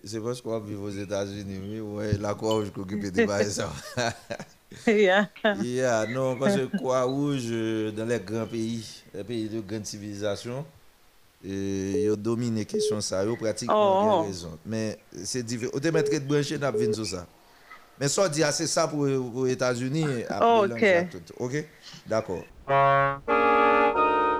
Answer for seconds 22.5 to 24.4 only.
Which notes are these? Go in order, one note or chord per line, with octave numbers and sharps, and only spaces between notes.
C#3
A#3 C#4 D4 G#4
D2 D#4 A#4 D#6